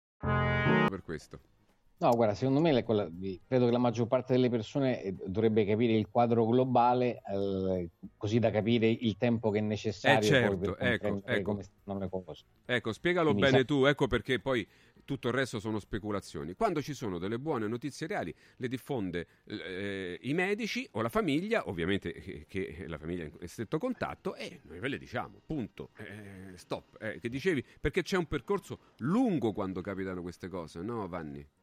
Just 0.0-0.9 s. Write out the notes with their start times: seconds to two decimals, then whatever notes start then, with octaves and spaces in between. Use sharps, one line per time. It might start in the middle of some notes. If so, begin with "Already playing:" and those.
0.23 F1 G#3
0.65 D#3 F#3 A3